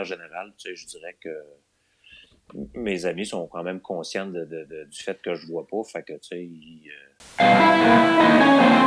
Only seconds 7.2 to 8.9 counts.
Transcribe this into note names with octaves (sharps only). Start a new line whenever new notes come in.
B2 G3 F5
F5
E4 E5
B2 G3 A#3
D3 F3 A#3 D#4 D#5
C#4 C#5
D3 F3 A#3 C4 C5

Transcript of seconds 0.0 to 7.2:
générale, tu sais, je dirais que mes amis sont quand même conscients de, de- de- du fait que je vois pas, fait que, tu sais, ils,